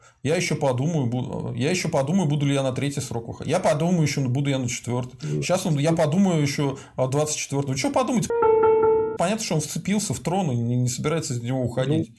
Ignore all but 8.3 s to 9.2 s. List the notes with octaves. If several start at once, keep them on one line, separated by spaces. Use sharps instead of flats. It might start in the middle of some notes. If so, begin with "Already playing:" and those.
Already playing: A#4
A4
A4
A4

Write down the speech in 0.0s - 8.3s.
Я еще подумаю, буду, я еще подумаю, буду ли я на третий срок Я подумаю еще, буду я на четвертый. Сейчас он, я подумаю еще о 24 Что подумать?